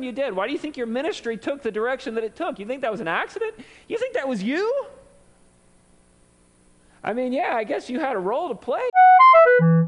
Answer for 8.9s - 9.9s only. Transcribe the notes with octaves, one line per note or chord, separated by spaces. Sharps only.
F#5
C6
E5
B4
E3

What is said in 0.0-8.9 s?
you did? Why do you think your ministry took the direction that it took? You think that was an accident? You think that was you? I mean, yeah, I guess you had a role to play